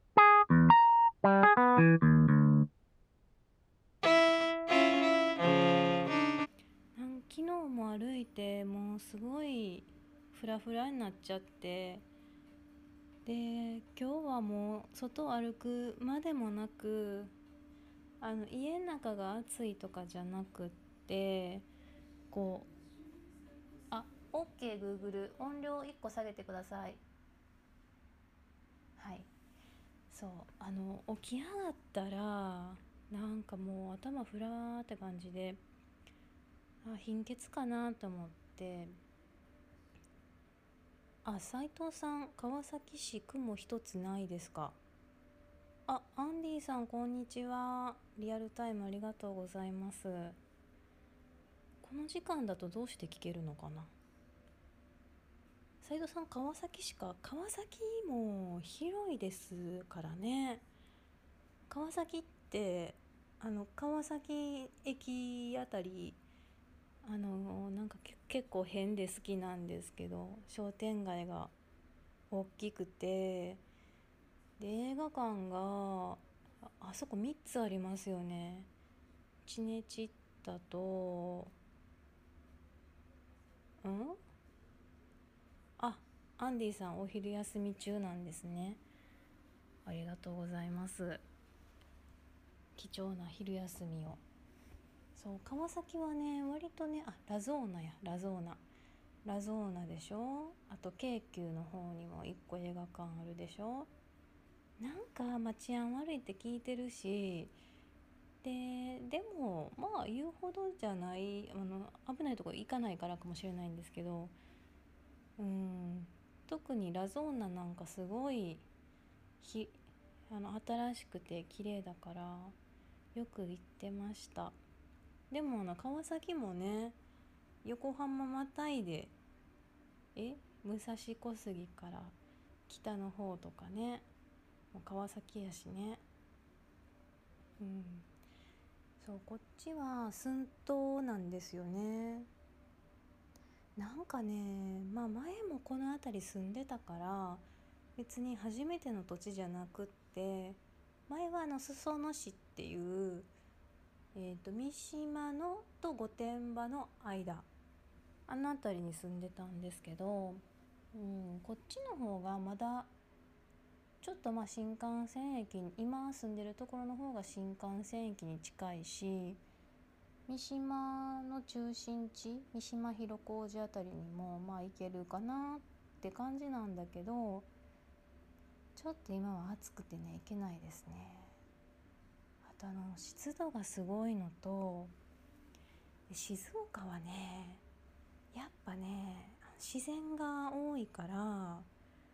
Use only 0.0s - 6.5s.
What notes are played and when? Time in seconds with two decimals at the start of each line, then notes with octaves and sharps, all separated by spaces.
0.17 G#4
0.50 E2
0.70 A#5
1.24 G3
1.43 G#4
1.57 B3
1.78 E3
2.02 D#2
2.29 D2
4.03 E4
4.68 C#4 E4 F4
5.00 E4
5.39 C#3 F3
6.07 D4 D#4